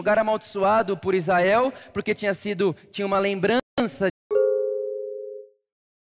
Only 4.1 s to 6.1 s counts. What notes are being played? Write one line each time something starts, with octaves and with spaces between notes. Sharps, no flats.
G#4 A4 C5